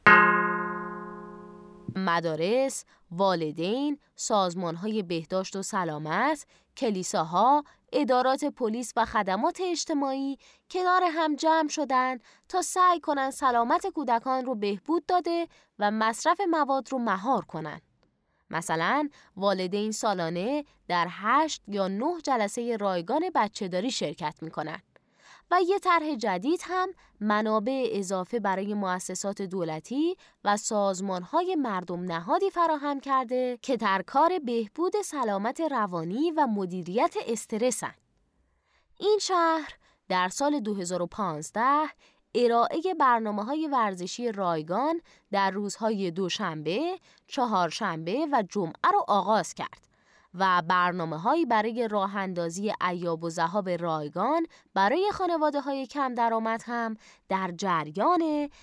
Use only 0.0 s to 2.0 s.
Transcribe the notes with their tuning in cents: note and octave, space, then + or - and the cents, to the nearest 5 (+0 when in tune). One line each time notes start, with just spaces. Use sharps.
F3 +15 G#3 +0 C5 +45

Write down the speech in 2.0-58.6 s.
مدارس، والدین، سازمانهای بهداشت و سلامت، کلیساها، ادارات پلیس و خدمات اجتماعی کنار هم جمع شدن تا سعی کنند سلامت کودکان رو بهبود داده و مصرف مواد رو مهار کنند. مثلا والدین سالانه در هشت یا نه جلسه رایگان بچهداری شرکت می کنند. یه طرح جدید هم منابع اضافه برای مؤسسات دولتی و سازمانهای مردم نهادی فراهم کرده که در کار بهبود سلامت روانی و مدیریت استرسن. این شهر در سال 2015 ارائه برنامه های ورزشی رایگان در روزهای دوشنبه، چهارشنبه و جمعه را آغاز کرد و برنامه هایی برای راه اندازی ایاب و زهاب رایگان برای خانواده های کم درآمد هم در جریانه